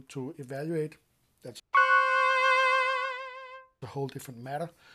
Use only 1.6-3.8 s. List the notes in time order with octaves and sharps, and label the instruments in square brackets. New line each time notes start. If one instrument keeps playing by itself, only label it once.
[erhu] C5 [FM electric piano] C#6 F#6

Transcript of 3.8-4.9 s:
a whole different matter.